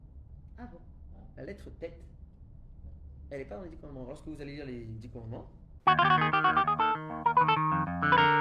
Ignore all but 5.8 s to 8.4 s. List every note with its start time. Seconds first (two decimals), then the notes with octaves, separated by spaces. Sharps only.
5.87 D#2 F#4
5.99 F4
6.02 D#2 G4
6.10 F#4
6.18 D#3 G#4
6.33 D#3 G4
6.44 F#4
6.49 D#2
6.57 G4
6.64 D#2 G#4
6.79 D#3 A4
6.95 D#3
7.10 D#2
7.26 D#2 A#4
7.37 B4
7.41 D#3
7.48 A4
7.56 D#3
7.72 F2
7.87 F2
8.02 D3
8.12 B4
8.18 D3 A#4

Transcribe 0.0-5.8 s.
Ah bon? La lettre tête, elle n'est pas dans les dix commandements. Lorsque vous allez lire les dix commandements,